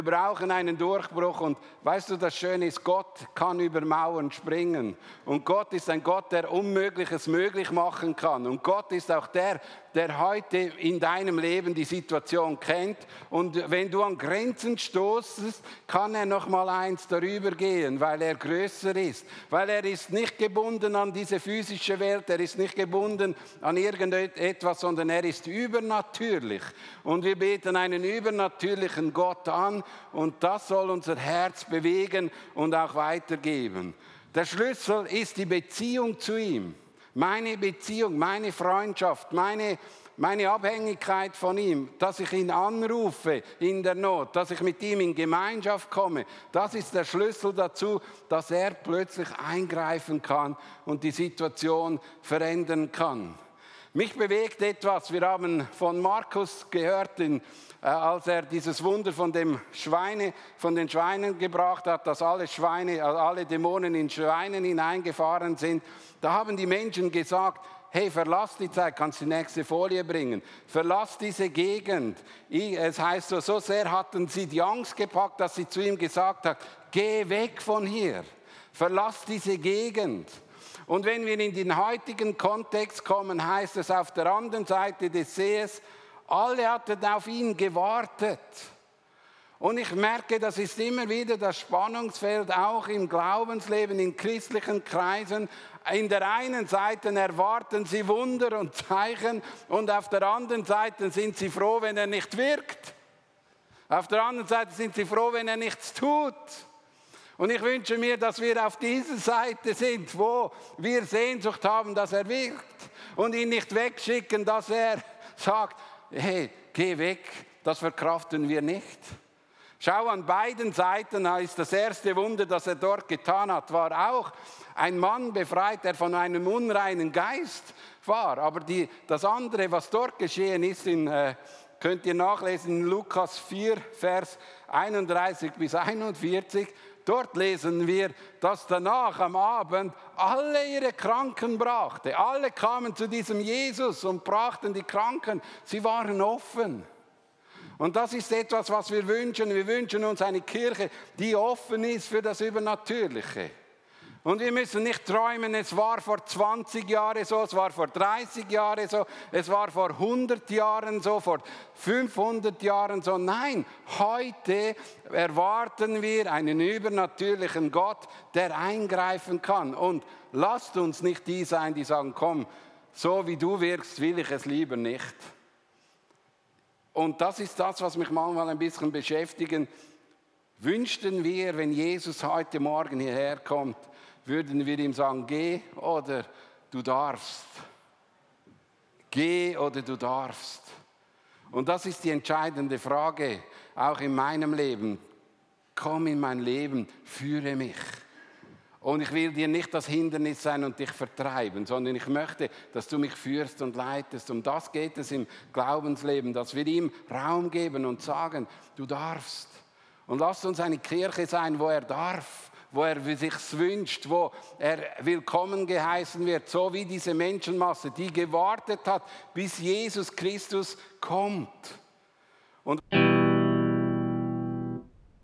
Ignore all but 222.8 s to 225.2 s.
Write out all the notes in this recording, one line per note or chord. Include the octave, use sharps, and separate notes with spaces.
B2 E3 G3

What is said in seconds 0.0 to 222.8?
brauchen einen Durchbruch und weißt du, das Schöne ist, Gott kann über Mauern springen und Gott ist ein Gott, der Unmögliches möglich machen kann und Gott ist auch der, der heute in deinem Leben die Situation kennt und wenn du an Grenzen stoßest, kann er noch mal eins darüber gehen, weil er größer ist, weil er ist nicht gebunden an diese physische Welt, er ist nicht gebunden an irgendetwas, sondern er ist übernatürlich übernatürlich. Und wir beten einen übernatürlichen Gott an und das soll unser Herz bewegen und auch weitergeben. Der Schlüssel ist die Beziehung zu ihm. Meine Beziehung, meine Freundschaft, meine, meine Abhängigkeit von ihm, dass ich ihn anrufe in der Not, dass ich mit ihm in Gemeinschaft komme, das ist der Schlüssel dazu, dass er plötzlich eingreifen kann und die Situation verändern kann. Mich bewegt etwas, wir haben von Markus gehört, äh, als er dieses Wunder von, dem Schweine, von den Schweinen gebracht hat, dass alle Schweine, äh, alle Dämonen in Schweinen hineingefahren sind, da haben die Menschen gesagt, hey, verlass die Zeit, kannst die nächste Folie bringen, verlass diese Gegend. Es heißt so, so sehr hatten sie die Angst gepackt, dass sie zu ihm gesagt hat, geh weg von hier, verlass diese Gegend. Und wenn wir in den heutigen Kontext kommen, heißt es auf der anderen Seite des Sees, alle hatten auf ihn gewartet. Und ich merke, das ist immer wieder das Spannungsfeld auch im Glaubensleben, in christlichen Kreisen. In der einen Seite erwarten sie Wunder und Zeichen und auf der anderen Seite sind sie froh, wenn er nicht wirkt. Auf der anderen Seite sind sie froh, wenn er nichts tut. Und ich wünsche mir, dass wir auf dieser Seite sind, wo wir Sehnsucht haben, dass er wirkt und ihn nicht wegschicken, dass er sagt, hey, geh weg, das verkraften wir nicht. Schau, an beiden Seiten ist das erste Wunder, das er dort getan hat, war auch ein Mann befreit, der von einem unreinen Geist war. Aber die, das andere, was dort geschehen ist, in, äh, könnt ihr nachlesen in Lukas 4, Vers 31 bis 41. Dort lesen wir, dass danach am Abend alle ihre Kranken brachte. Alle kamen zu diesem Jesus und brachten die Kranken. Sie waren offen. Und das ist etwas, was wir wünschen. Wir wünschen uns eine Kirche, die offen ist für das Übernatürliche. Und wir müssen nicht träumen, es war vor 20 Jahren so, es war vor 30 Jahren so, es war vor 100 Jahren so, vor 500 Jahren so. Nein, heute erwarten wir einen übernatürlichen Gott, der eingreifen kann. Und lasst uns nicht die sein, die sagen, komm, so wie du wirkst, will ich es lieber nicht. Und das ist das, was mich manchmal ein bisschen beschäftigt. Wünschten wir, wenn Jesus heute Morgen hierher kommt, würden wir ihm sagen, geh oder du darfst. Geh oder du darfst. Und das ist die entscheidende Frage, auch in meinem Leben. Komm in mein Leben, führe mich. Und ich will dir nicht das Hindernis sein und dich vertreiben, sondern ich möchte, dass du mich führst und leitest. Um das geht es im Glaubensleben, dass wir ihm Raum geben und sagen, du darfst. Und lass uns eine Kirche sein, wo er darf wo er sich wünscht, wo er willkommen geheißen wird, so wie diese Menschenmasse, die gewartet hat, bis Jesus Christus kommt. Und